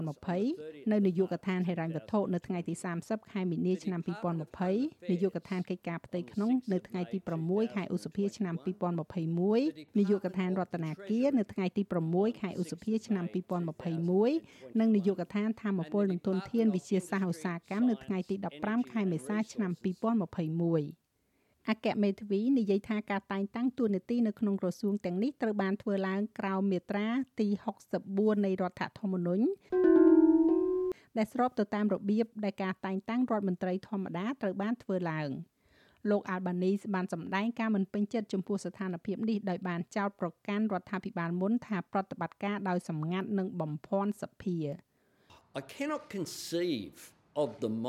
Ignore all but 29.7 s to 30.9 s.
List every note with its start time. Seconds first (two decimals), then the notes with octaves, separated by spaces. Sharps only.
29.72 F#4
29.84 E4
29.96 D#4
30.07 E4
30.49 F#4